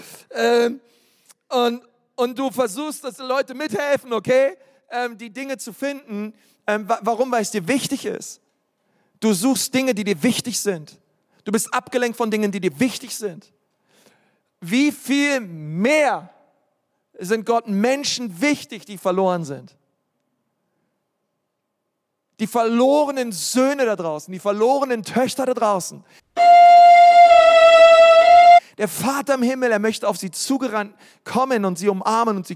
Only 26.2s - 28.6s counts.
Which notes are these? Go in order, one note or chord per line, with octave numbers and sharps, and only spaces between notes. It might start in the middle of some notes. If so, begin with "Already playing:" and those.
F5
E5
F5